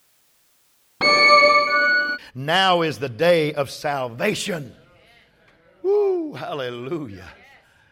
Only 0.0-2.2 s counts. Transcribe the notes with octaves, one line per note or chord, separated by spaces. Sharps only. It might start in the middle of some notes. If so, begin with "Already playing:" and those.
D5 C#7
F#6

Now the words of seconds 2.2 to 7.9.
Now is the day of salvation. Woo, hallelujah.